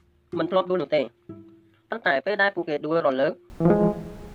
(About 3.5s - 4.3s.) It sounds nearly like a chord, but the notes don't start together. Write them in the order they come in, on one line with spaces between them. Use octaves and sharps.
E3 F3 G#3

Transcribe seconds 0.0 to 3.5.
មិនធ្លាប់ដួលនោះទេប៉ុន្តែពេលដែលពួកគេដួលរលើក